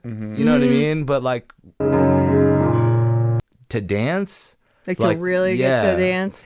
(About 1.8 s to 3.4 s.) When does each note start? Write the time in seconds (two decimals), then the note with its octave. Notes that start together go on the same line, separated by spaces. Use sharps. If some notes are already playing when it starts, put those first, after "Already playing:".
Already playing: F#2 C#3 G#3 D#4
1.93 F#2
2.26 C#3 G#3 D#4
2.60 A#2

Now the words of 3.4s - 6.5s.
to dance, Like, to really get to dance.